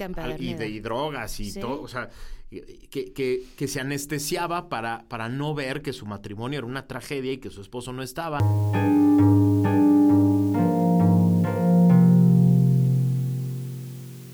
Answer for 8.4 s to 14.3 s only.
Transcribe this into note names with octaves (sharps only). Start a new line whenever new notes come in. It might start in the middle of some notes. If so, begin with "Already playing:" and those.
Already playing: G#2
G3 D4 G#4
G#2
G3 D4 G#4
G#2
F3 A#3
G#2
F3 A#3
C3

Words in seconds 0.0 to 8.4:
al- y empedernida. de y drogas y Sí. todo, o sea, que, que, que se anestesiaba para, para no ver que su matrimonio era una tragedia y que su esposo no estaba.